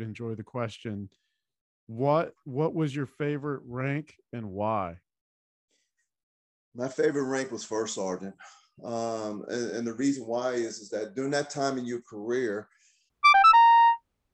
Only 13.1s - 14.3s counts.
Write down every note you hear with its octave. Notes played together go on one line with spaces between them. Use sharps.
D6
G5
E6
A#5